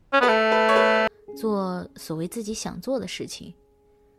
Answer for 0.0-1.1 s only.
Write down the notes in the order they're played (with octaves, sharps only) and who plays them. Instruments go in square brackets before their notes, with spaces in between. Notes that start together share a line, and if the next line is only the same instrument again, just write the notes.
[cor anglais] C#4
[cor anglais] B3 [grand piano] B4
[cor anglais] A3 [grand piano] A4
[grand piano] B4
C#5
B4